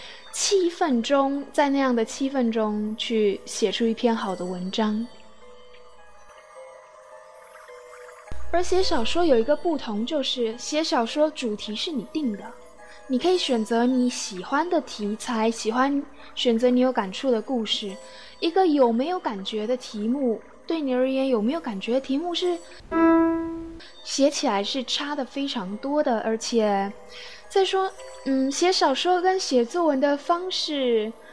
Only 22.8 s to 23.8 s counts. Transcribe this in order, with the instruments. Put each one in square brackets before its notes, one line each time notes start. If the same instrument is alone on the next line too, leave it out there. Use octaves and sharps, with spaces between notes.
[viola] E4